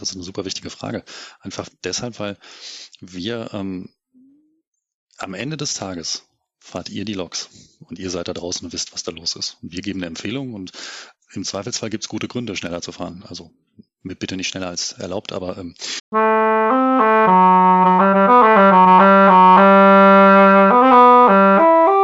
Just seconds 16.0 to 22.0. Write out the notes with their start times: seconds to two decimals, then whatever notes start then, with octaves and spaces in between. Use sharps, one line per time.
16.13 A3
16.71 C4
17.00 A3
17.27 F#3
17.85 F#3
18.00 G3
18.14 G3
18.27 B3
18.42 A3
18.56 G3
18.71 F#3
18.86 F#3
18.99 G3
19.29 F#3
19.57 G3
20.71 B3
20.81 C4
20.91 B3
21.28 G3
21.58 E4
21.87 G4